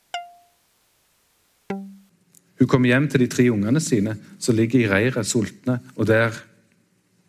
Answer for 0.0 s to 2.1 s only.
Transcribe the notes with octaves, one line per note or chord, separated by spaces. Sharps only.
F5
G3